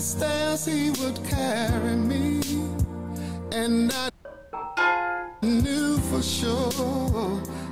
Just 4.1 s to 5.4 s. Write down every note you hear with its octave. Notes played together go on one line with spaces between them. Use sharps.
C#5
A#4 G5 A#5
F4 G#4 C5 A5 B5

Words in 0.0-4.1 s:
stairs he would carry me, and I